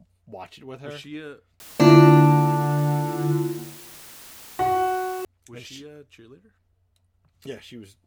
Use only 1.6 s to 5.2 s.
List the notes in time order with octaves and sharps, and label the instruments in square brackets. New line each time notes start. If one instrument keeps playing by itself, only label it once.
[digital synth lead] D3 [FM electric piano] A#3 E4 F4 [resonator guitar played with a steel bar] D4
[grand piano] F#4